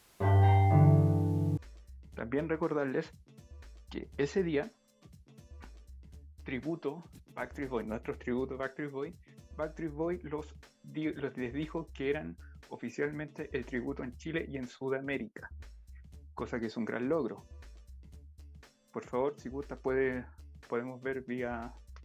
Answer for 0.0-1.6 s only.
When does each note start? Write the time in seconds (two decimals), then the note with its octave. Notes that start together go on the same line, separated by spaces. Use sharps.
0.20 G2 B4 G5
0.42 G5 A#5 C7
0.70 D3 E3 B3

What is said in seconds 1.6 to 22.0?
También recordarles que ese día, tributo Backstreet Boy, nuestros tributos Backstreet Boy, Backstreet Boy los, los les dijo que eran oficialmente el tributo en Chile y en Sudamérica, cosa que es un gran logro. Por favor, si gusta, puede, podemos ver vía